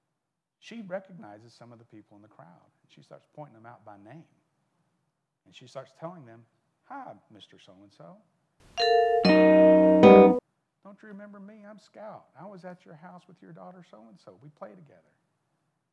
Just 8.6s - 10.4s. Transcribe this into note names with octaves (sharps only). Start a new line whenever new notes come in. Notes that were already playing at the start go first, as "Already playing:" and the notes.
A4 A#4 F5
F#2 D#4 A#4 D#5
G3 B3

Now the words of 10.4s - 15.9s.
Don't you remember me? I'm Scout. I was at your house with your daughter so and so. We play together.